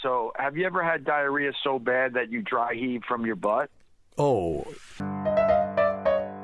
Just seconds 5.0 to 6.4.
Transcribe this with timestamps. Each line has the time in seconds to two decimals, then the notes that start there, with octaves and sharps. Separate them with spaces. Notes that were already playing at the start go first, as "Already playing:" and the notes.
Already playing: G2 D3
5.25 D#5
5.37 E5
5.49 D#5 F5
5.77 D5 E5
6.05 C#5 D#5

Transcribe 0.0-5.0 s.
So, have you ever had diarrhea so bad that you dry heave from your butt? Oh.